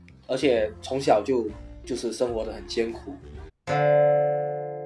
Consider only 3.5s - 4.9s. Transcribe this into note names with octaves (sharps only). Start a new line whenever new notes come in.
D3 F3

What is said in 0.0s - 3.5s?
而且从小就就是生活的很艰苦。